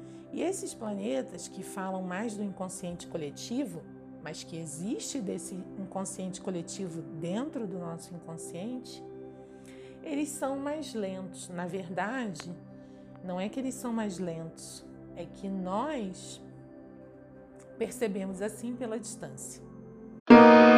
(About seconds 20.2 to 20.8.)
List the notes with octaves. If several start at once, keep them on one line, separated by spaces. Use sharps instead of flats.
A#3 B3 D#4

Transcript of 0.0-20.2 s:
E esses planetas que falam mais do inconsciente coletivo mas que existe desse inconsciente coletivo dentro do nosso inconsciente, eles são mais lentos. Na verdade, não é que eles são mais lentos, é que nós percebemos assim pela distância.